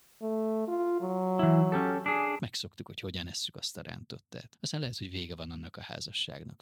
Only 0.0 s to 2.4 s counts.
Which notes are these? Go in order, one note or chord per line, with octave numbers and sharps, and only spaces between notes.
A3
F4
F#3
E3 E4
C#4 G4 A4
D4 G#4